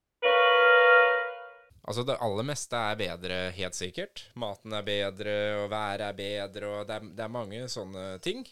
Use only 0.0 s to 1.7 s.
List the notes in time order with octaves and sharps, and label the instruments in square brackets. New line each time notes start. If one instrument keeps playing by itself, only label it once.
[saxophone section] A#4 B4 C#5 F5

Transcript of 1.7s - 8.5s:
Altså, det aller meste er bedre, helt sikkert. Maten er bedre, og været er bedre, og det er, det er mange sånne ting.